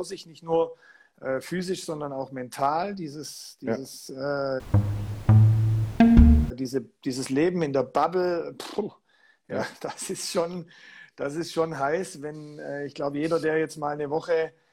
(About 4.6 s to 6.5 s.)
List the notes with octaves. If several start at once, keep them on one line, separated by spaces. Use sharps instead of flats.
G#2
A2
A#3
D2